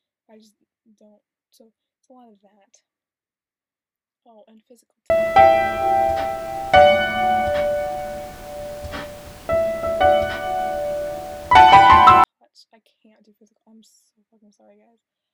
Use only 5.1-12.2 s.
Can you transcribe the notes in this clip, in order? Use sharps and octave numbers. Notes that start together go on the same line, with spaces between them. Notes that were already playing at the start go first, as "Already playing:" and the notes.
Already playing: E5
E5 G5
D5 F#5
E5
E5
D5 F#5
B5
F#5 A5
G5 B5
A5 C6
C6 E6